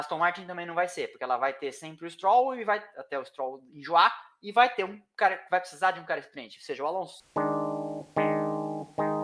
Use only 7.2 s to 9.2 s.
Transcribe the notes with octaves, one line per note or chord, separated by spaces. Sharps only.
D#3 G#3 D4
D#3 G#3 D4
D#3 G#3 D#4